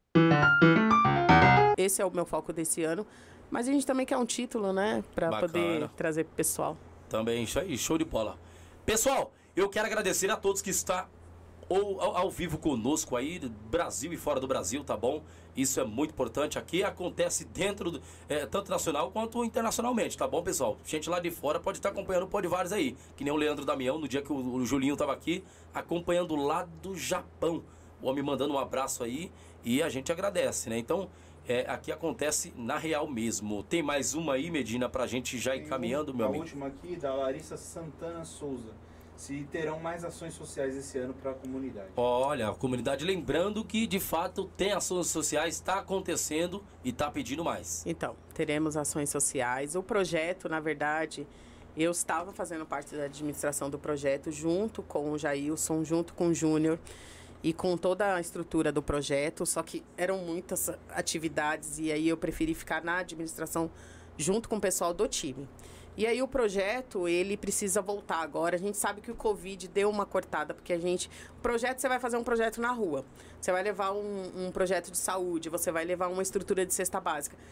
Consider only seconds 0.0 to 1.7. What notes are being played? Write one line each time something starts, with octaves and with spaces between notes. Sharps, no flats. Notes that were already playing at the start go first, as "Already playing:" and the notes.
E3
D3
F6
E3
A3
D6
C#2
F4
E2
C2
G#4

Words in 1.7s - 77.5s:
Esse é o meu foco desse ano. Mas a gente também quer um título, né? Para Bacana. poder trazer pro pessoal. Também, isso aí, show de bola. Pessoal, eu quero agradecer a todos que está ou ao, ao vivo conosco aí, Brasil e fora do Brasil, tá bom? Isso é muito importante. Aqui acontece dentro, do, é, tanto nacional quanto internacionalmente, tá bom, pessoal? Gente lá de fora pode estar acompanhando o Podvares aí, que nem o Leandro Damião, no dia que o, o Julinho tava aqui, acompanhando lá do Japão. o homem mandando um abraço aí e a gente agradece, né? Então, é, aqui acontece na real mesmo. Tem mais uma aí, Medina, pra gente já ir caminhando, meu a amigo? última aqui, da Larissa Santana Souza. Se terão mais ações sociais esse ano para a comunidade. Olha, a comunidade lembrando que de fato tem ações sociais, está acontecendo e está pedindo mais. Então, teremos ações sociais. O projeto, na verdade, eu estava fazendo parte da administração do projeto junto com o Jailson, junto com o Júnior e com toda a estrutura do projeto, só que eram muitas atividades e aí eu preferi ficar na administração junto com o pessoal do time. E aí o projeto, ele precisa voltar agora. A gente sabe que o Covid deu uma cortada, porque a gente... O projeto, você vai fazer um projeto na rua. Você vai levar um, um projeto de saúde, você vai levar uma estrutura de cesta básica.